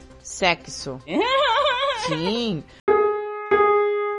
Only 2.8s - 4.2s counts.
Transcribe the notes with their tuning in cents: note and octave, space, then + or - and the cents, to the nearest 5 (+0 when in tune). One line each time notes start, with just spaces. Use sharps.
G#4 +10
G#4 -10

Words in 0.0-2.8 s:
sexo. Sim,